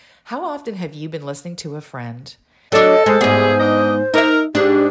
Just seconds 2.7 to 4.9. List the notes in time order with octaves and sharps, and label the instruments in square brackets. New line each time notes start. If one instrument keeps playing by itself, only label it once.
[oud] F#3 D4 [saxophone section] A4 [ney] D#5
[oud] G#3 [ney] C5
[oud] G#2 B3 [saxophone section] G3 A3 G#4
[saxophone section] D4 D#4 D#5
[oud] D#4 E5 [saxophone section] A#4
[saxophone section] G#2 [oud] D4 [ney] G4